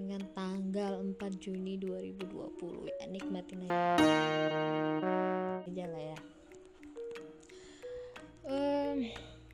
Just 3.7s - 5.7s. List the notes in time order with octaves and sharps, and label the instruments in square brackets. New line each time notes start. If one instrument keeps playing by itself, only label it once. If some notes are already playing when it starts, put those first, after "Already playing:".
Already playing: [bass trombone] F3 [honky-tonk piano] F4
[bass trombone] D#3 [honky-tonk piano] D#4
[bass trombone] D#3
F#3